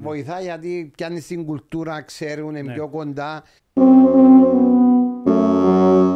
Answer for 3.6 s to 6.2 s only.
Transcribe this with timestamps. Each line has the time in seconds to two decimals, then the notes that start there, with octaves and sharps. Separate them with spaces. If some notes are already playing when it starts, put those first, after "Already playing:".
3.77 F#2 C4
4.14 C4
4.52 B3
5.26 F#2 A3
5.64 F#3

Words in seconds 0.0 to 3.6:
βοηθά γιατί πιάνεις την κουλτούρα, ξέρουν, είναι Ναι. πιο κοντά,